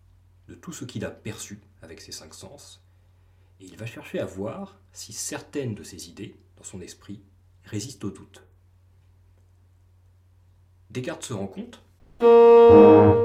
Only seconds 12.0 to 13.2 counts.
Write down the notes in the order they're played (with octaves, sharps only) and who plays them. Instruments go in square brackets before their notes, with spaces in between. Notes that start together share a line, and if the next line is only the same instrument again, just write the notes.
[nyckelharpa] A#3
[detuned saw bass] G#2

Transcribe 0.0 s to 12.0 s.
de tout ce qu'il a perçu avec ses cinq sens, et il va chercher à voir si certaines de ses idées, dans son esprit, résistent au doute. Descartes se rend compte,